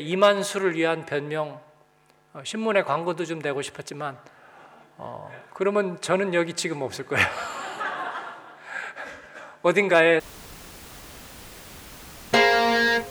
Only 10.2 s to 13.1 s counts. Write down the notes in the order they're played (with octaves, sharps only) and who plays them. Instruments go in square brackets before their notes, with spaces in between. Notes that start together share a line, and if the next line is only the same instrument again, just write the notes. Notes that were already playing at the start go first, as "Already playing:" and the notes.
[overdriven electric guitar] A#3 [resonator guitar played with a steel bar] G#4 C5 F5